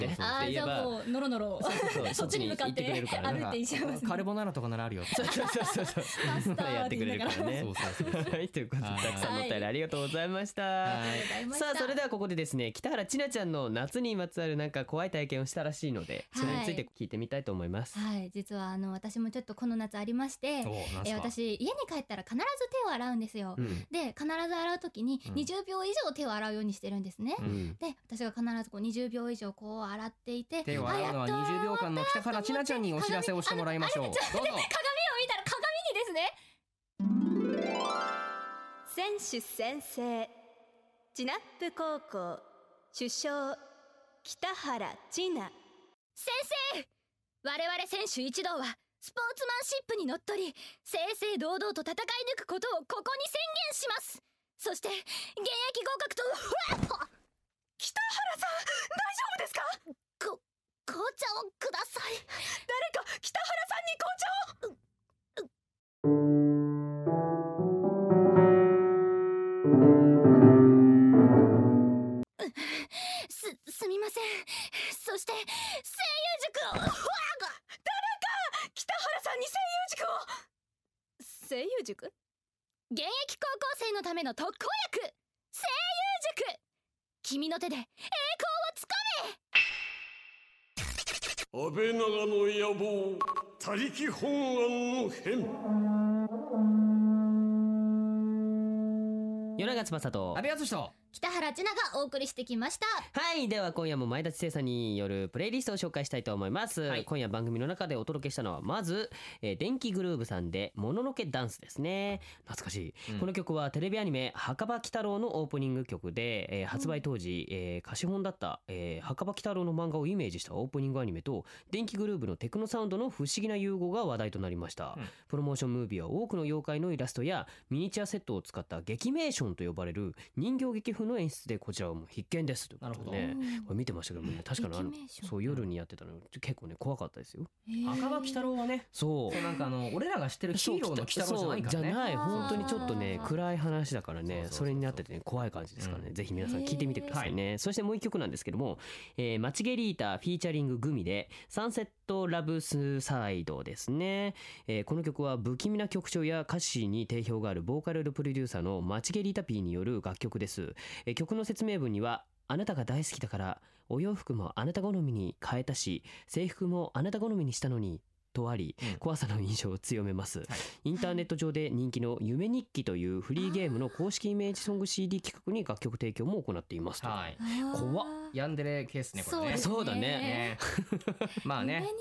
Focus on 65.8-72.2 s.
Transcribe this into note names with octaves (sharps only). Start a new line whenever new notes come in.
D3
E3
F#3
G3
F#3
G3
F#3
D3
C3
D3
D3
C3
B2
C3
A2
B2
G2
A2
B2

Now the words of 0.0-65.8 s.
そうそうそう。あーじゃあ。もうノロノロそうそっちに向かっそっちに行ってくれてるから。ね歩いていっちゃいますね。カルボナーラとかならあるよそうそうそうそう。そう。マスターやってくれるからね。そうそうそうはい、ということで、はいたくさんのお便りありがとうございました。はい。ありがとうございました。さあ、それではここでですね、北原千奈ちゃんの夏にまつわるなんか怖い体験をしたらしいので、それについて聞いてみたいと思います。はい。実はあの私もちょっとこの夏ありましてえー私家に帰ったら必ず手を洗うんですよ、うん。で必ず洗う時にうん。20秒以上手を洗うようにしてるんですね、うん。で私が必ずこう20秒以上こう洗っていて手を洗うのはあやっと20秒間の北原千奈ちゃんにお知らせをしてもらいましょう。どうぞ。鏡を見たら鏡にですね。選手宣誓チナップ高校主将北原千奈。先生我々選手一同はスポーツマンシップにのっとり正々堂々と戦い抜くことをここに宣言します。そして現役合格と北原さん大丈夫ですか？こ紅茶をください。誰か北原さんに紅茶を？